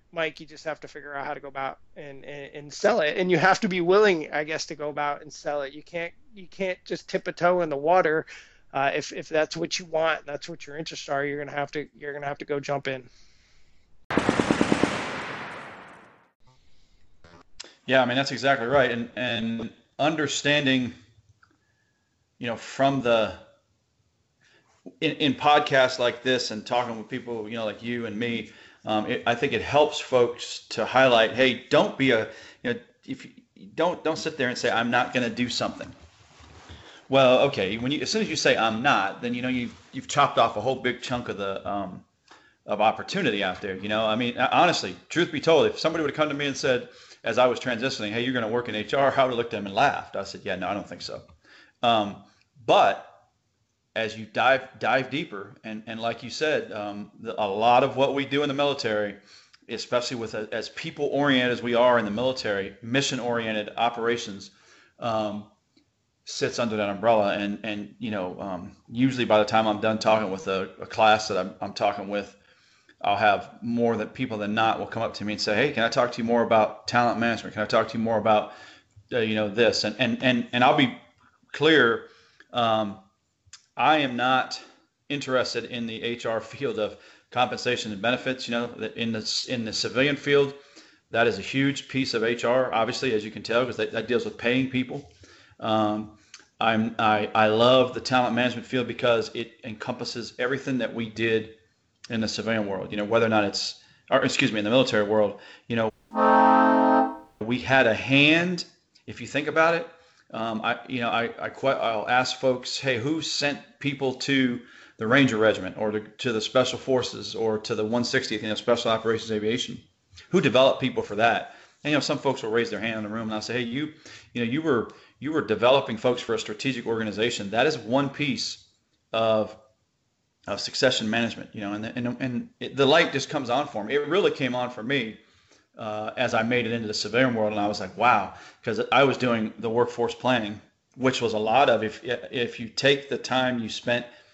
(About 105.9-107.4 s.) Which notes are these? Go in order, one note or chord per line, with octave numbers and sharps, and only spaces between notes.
A3 C4 D#4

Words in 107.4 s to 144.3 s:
we had a hand. If you think about it, um, I you know I, I I'll ask folks, hey, who sent people to the Ranger Regiment or to, to the Special Forces or to the 160th, you know, Special Operations Aviation. Who developed people for that? And you know, some folks will raise their hand in the room, and I'll say, "Hey, you, you know, you were you were developing folks for a strategic organization. That is one piece of of succession management. You know, and and and it, the light just comes on for me. It really came on for me." Uh, as I made it into the civilian world, and I was like, "Wow!" Because I was doing the workforce planning, which was a lot of if if you take the time you spent